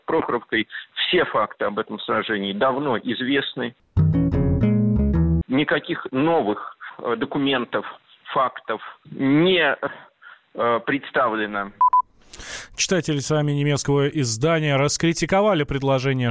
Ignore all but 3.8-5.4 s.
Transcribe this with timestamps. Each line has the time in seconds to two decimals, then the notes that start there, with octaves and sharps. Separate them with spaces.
3.97 F#2 D#3
4.13 D#1 E3 C#4
4.32 E1 F2 G#2 C#3
4.61 A#2 G#3
4.96 C#2 G#3
5.14 D#2 E3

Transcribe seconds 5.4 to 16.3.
Никаких новых э, документов, фактов не Э, представлено. Читатели сами немецкого издания раскритиковали предложение